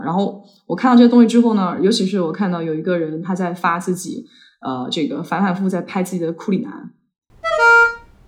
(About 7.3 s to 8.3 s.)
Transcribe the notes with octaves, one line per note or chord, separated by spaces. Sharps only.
E5
D#5
A#4